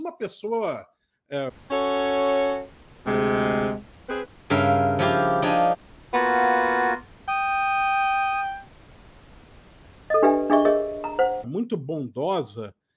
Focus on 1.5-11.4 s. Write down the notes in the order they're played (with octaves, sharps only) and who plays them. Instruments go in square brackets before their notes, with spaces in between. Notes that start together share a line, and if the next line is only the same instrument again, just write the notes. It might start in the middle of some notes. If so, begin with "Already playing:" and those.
[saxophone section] C#4 F#4 A4 C#5
D2 C3 G#3
C4 G#4 B4
[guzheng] G2 C#3 A#4 E5 F5
F3 E4 G4 F5
F3 D4 D#4 G#5
[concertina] A#3 F4 F#4 [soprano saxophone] B3
[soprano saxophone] G5 [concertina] D#6
[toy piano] A4 D#5
D4 G4 B4 D5 E5 G#5
D4 G#4 D#5 E5 C#6
G#4 A#4 C#5 D#5 E5
A#5
C5 F#5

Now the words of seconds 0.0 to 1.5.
uma pessoa é,